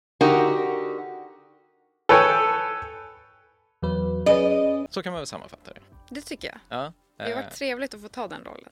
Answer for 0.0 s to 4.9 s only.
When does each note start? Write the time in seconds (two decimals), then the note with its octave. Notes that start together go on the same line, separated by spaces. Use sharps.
0.21 D3 D#4 F#4 G4 A#4
2.09 A4 B4 C#5 G5 G#5
3.82 E2 F#3 B4
4.26 C#4 G#4 B4 D#5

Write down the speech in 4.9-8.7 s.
Så kan man väl sammanfatta det. Det tycker jag. Ja. Det har Eh, varit trevligt att få ta den rollen.